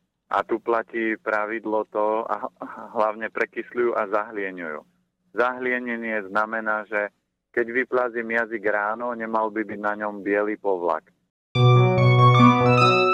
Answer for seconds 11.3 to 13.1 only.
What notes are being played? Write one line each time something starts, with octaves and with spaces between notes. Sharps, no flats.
B2 D6
F#3
B2 C#6
B2 C#6
B3 D6
B2
E6
D#6
F#3 E6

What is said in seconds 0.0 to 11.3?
A tu platí pravidlo to, a hlavne prekysľujú a zahlieňujú. Zahlienenie znamená, že keď vyplazím jazyk ráno, nemal by byť na ňom biely povlak.